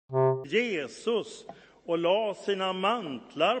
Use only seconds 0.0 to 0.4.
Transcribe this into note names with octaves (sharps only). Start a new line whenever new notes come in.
C3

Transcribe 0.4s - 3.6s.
Jesus och la sina mantlar